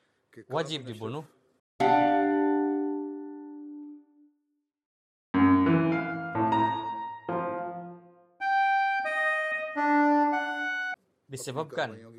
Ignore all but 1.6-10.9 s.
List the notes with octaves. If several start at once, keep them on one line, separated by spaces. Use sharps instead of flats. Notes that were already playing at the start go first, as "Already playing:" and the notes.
D4 G4 F5 F#5
F#2
E3
F5
A2
A#5
F3
G5
D#5
D4
F#5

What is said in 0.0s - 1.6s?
wajib dibunuh